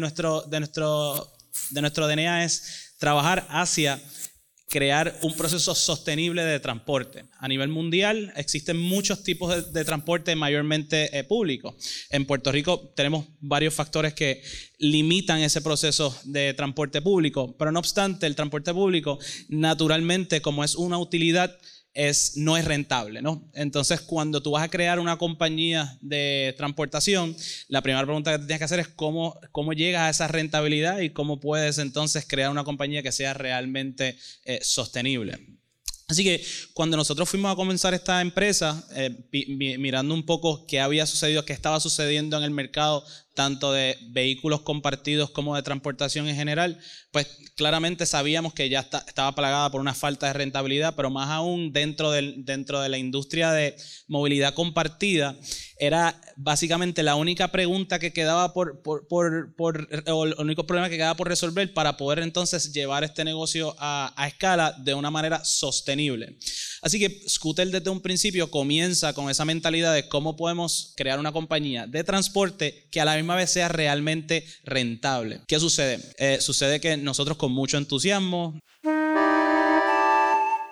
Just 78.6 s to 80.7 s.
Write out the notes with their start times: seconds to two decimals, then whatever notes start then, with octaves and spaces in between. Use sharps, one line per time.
78.84 D#4
79.15 E4 G4 D5
79.87 A5